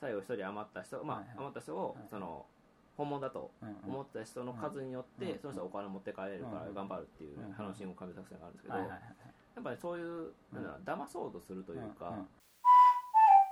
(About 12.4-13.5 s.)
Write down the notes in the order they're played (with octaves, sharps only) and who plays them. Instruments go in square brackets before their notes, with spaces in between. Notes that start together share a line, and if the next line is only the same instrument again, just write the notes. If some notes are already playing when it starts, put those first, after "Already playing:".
[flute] B5
A5
G5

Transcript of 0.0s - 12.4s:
最後一人余った人、まあ、余った人をはい。その本物だとうん。うん。思った人の数によって、うん。その人はお金持って帰れるからうん。頑張るっていううん話の神作戦があるんですけど、はいはいはいやっぱりそういうなんだ騙そうとするというか、うんうんうん。